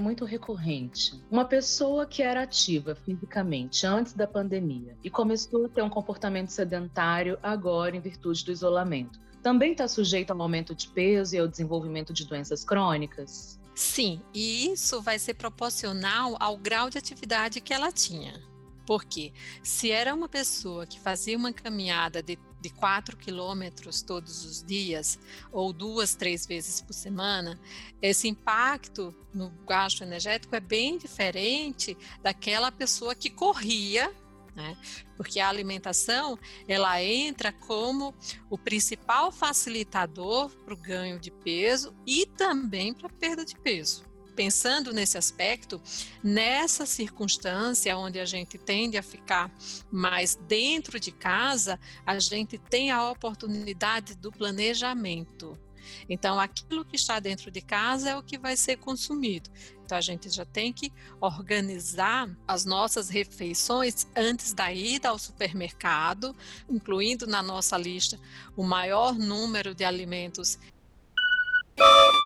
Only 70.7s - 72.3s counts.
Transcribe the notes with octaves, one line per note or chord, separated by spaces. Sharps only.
F#6
C#5 E5 D6 D#6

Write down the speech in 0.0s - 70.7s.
muito recorrente. Uma pessoa que era ativa fisicamente antes da pandemia e começou a ter um comportamento sedentário agora em virtude do isolamento, também está sujeito ao aumento de peso e ao desenvolvimento de doenças crônicas? Sim, e isso vai ser proporcional ao grau de atividade que ela tinha. Porque se era uma pessoa que fazia uma caminhada de, de 4 quilômetros todos os dias, ou duas, três vezes por semana, esse impacto no gasto energético é bem diferente daquela pessoa que corria né? Porque a alimentação ela entra como o principal facilitador para o ganho de peso e também para a perda de peso. Pensando nesse aspecto, nessa circunstância onde a gente tende a ficar mais dentro de casa, a gente tem a oportunidade do planejamento. Então, aquilo que está dentro de casa é o que vai ser consumido. Então a gente já tem que organizar as nossas refeições antes da ida ao supermercado, incluindo na nossa lista o maior número de alimentos